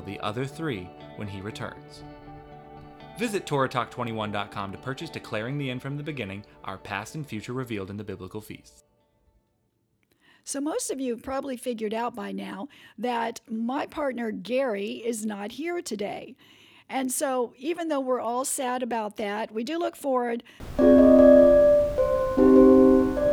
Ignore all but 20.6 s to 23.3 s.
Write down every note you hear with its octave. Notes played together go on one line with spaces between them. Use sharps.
C4 F4 G#4 D5
D#5
D5
D5
C5
C4 D#4 G4 C5
C5
D5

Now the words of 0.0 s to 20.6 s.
the other three when he returns. Visit TorahTalk21.com to purchase Declaring the End from the Beginning, our past and future revealed in the biblical feasts. So, most of you have probably figured out by now that my partner Gary is not here today. And so, even though we're all sad about that, we do look forward